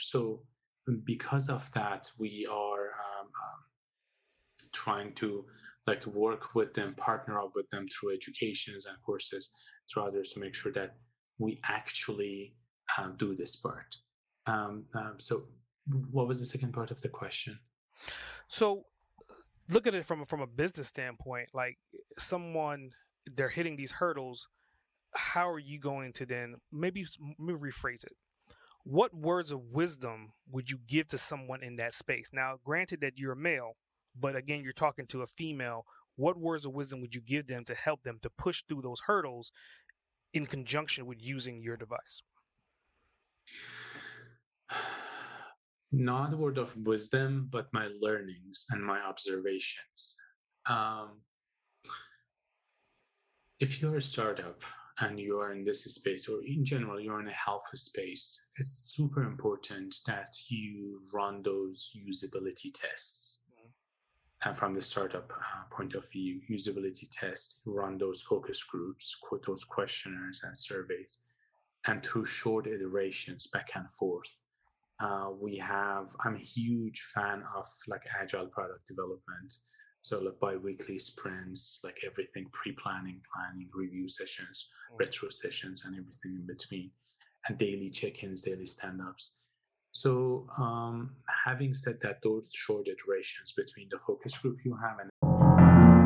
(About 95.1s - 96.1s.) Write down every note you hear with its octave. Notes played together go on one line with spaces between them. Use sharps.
F1
F1
F2
A#2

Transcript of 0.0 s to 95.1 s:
So because of that, we are um, um trying to like work with them, partner up with them through educations and courses, through others to make sure that we actually uh, do this part. Um, um, so, what was the second part of the question? So, look at it from from a business standpoint. Like someone, they're hitting these hurdles. How are you going to then maybe, maybe rephrase it? What words of wisdom would you give to someone in that space? Now, granted that you're a male, but again, you're talking to a female. What words of wisdom would you give them to help them to push through those hurdles in conjunction with using your device? Not a word of wisdom, but my learnings and my observations. Um, if you're a startup and you are in this space, or in general, you're in a health space, it's super important that you run those usability tests and from the startup uh, point of view, usability test, run those focus groups, quote those questionnaires and surveys, and through short iterations back and forth. Uh, we have, I'm a huge fan of like agile product development. So like bi-weekly sprints, like everything pre-planning, planning, review sessions, mm. retro sessions, and everything in between, and daily check-ins, daily stand-ups. So, um, having said that, those short iterations between the focus group you have and